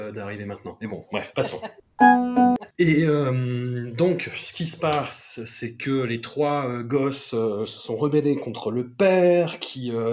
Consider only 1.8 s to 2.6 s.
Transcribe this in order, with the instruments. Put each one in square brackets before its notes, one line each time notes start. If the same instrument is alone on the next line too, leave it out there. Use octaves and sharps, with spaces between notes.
[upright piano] B3 [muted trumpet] G#5
[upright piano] B3